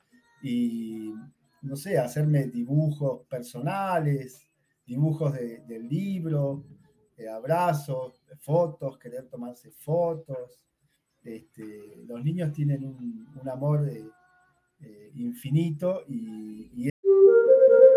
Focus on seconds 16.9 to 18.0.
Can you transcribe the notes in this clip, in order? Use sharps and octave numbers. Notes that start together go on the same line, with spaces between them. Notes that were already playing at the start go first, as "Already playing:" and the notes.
G4
A#4
C5
C5
A#4
C5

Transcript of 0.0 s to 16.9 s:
Y, no sé, hacerme dibujos personales, dibujos del libro, abrazos, fotos, querer tomarse fotos. Este, los niños tienen un, amor eh, infinito y, y,